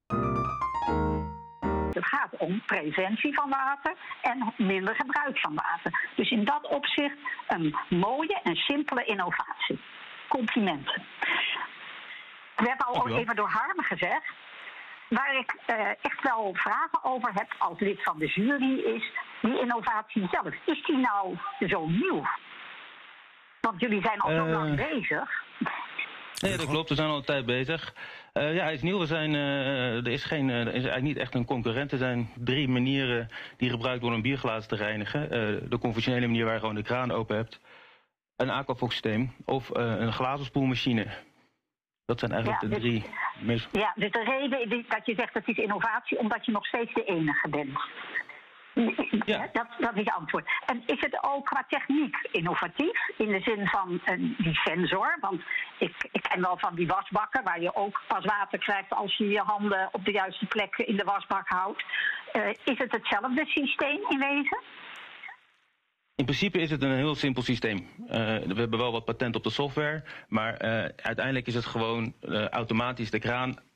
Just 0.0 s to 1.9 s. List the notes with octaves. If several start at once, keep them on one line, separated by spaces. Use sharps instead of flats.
C2 A#2 G3 D#6
D6
D6
D#6
D6
C6
A#5
G#5
D#2 D#3 G#3 A#5
D#2 D#3 G3 A#5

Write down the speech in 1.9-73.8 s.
Het gaat om preventie van water en minder gebruik van water. Dus in dat opzicht een mooie en simpele innovatie. Complimenten. We hebben al even door Harmen gezegd. Waar ik uh, echt wel vragen over heb als lid van de jury is die innovatie zelf. Is die nou zo nieuw? Want jullie zijn al zo uh, lang bezig. Nee, dat klopt. We zijn al een tijd bezig. Uh, ja, hij is nieuw. We zijn, er is, geen, er is eigenlijk niet echt een concurrent. Er zijn drie manieren die gebruikt worden om bierglazen te reinigen. de conventionele manier waar je gewoon de kraan open hebt. Een aquafox systeem of een glazenspoelmachine. Dat zijn eigenlijk ja, de drie dus, Ja, dus de reden dat je zegt dat het is innovatie, omdat je nog steeds de enige bent. Ja. Dat, dat is het antwoord. En is het ook qua techniek innovatief? In de zin van uh, die sensor? Want ik, ik ken wel van die wasbakken waar je ook pas water krijgt als je je handen op de juiste plek in de wasbak houdt. Uh, is het hetzelfde systeem in wezen? In principe is het een heel simpel systeem. Uh, we hebben wel wat patent op de software, maar uh, uiteindelijk is het gewoon uh, automatisch de kraan